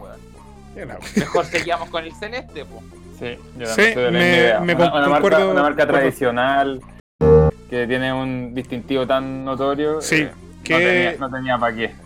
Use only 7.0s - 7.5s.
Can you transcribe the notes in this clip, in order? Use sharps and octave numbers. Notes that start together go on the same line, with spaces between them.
D#2